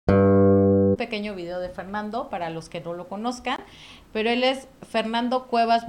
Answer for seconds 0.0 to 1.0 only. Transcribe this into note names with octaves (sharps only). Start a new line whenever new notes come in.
G2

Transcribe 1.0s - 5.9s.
pequeño video de Fernando, para los que no lo conozcan, pero él es Fernando Cuevas